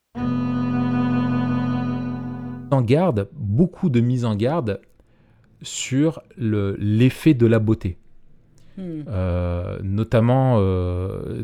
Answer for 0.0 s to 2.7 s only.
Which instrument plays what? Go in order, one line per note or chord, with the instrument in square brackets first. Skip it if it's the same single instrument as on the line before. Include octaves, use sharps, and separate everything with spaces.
[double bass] F1 B3